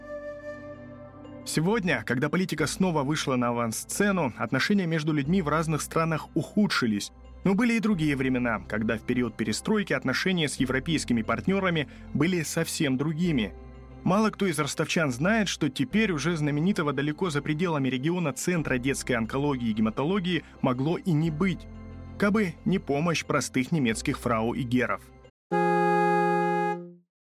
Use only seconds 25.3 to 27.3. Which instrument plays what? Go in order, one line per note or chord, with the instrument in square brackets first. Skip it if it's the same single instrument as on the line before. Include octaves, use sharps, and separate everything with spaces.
[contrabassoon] F3 [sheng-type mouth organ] G#4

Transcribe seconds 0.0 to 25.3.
Сегодня, когда политика снова вышла на авансцену, отношения между людьми в разных странах ухудшились. Но были и другие времена, когда в период перестройки отношения с европейскими партнерами были совсем другими– Мало кто из ростовчан знает, что теперь уже знаменитого далеко за пределами региона Центра детской онкологии и гематологии могло и не быть, кабы не помощь простых немецких фрау и геров.